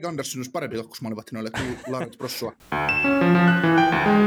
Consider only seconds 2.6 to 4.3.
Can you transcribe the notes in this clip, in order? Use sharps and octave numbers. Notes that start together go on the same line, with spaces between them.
D2
E7
C#4
F3
F3
F#6
E3
G5
D2
G#3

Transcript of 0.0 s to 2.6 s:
Anderson olisi parempi kakkosmaalivahti noille kuin Laurent Prossua.